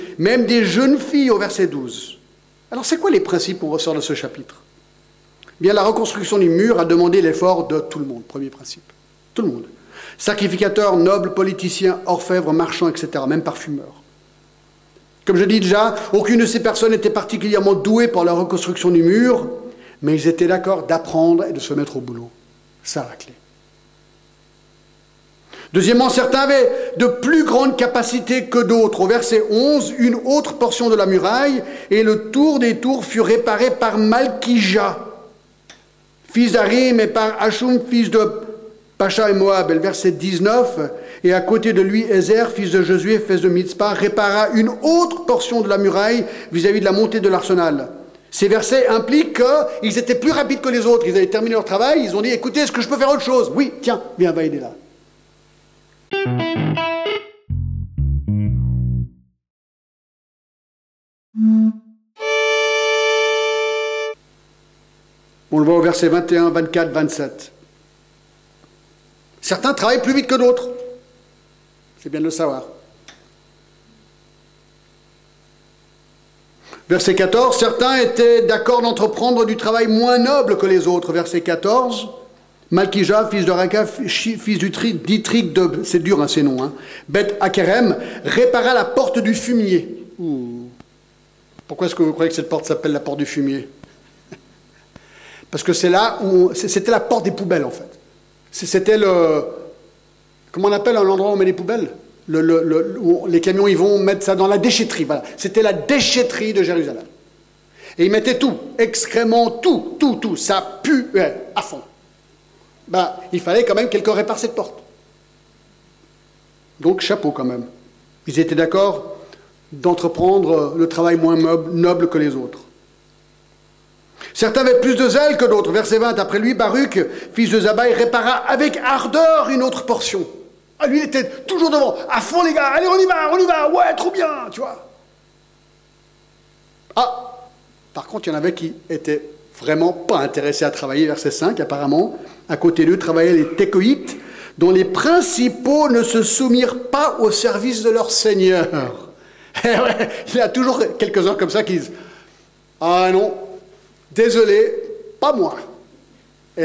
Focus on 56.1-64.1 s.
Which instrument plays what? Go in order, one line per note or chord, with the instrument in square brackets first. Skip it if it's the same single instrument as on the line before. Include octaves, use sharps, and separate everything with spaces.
[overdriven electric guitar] G4
B2
E4
A2 D#3
E5 B5
G#4 A4
[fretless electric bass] F1
C#2
G#2
B1
[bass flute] A3
[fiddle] A4 D5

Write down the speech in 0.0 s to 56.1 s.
même des jeunes filles au verset 12. Alors c'est quoi les principes qu'on ressort de ce chapitre? Bien, la reconstruction du mur a demandé l'effort de tout le monde, premier principe. Tout le monde. Sacrificateurs, nobles, politiciens, orfèvres, marchands, etc., même parfumeurs. Comme je dis déjà, aucune de ces personnes n'était particulièrement douée pour la reconstruction du mur, mais ils étaient d'accord d'apprendre et de se mettre au boulot. Ça la clé. Deuxièmement, certains avaient de plus grandes capacités que d'autres. Au verset 11, une autre portion de la muraille et le tour des tours fut réparé par Malkija, fils d'Arim, et par Hachum, fils de Pacha et Moab. Et le verset 19, et à côté de lui, Ezer, fils de Josué, fils de Mitzpah, répara une autre portion de la muraille vis-à-vis -vis de la montée de l'arsenal. Ces versets impliquent qu'ils étaient plus rapides que les autres. Ils avaient terminé leur travail, ils ont dit écoutez, est-ce que je peux faire autre chose? Oui, tiens, viens, va aider là.